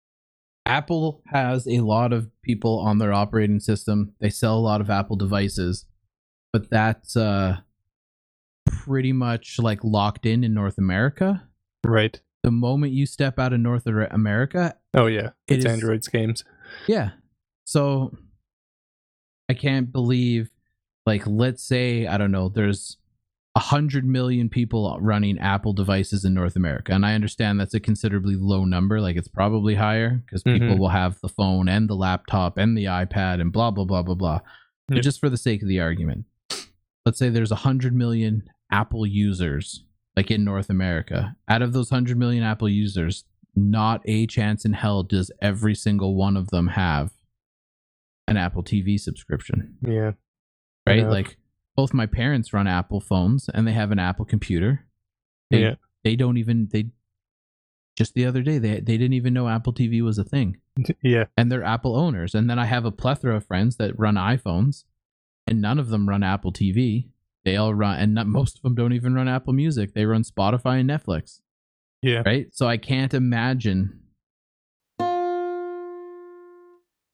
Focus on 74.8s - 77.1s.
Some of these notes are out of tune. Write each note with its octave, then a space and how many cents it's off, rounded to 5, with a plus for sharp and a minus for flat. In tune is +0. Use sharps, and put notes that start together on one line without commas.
F4 +20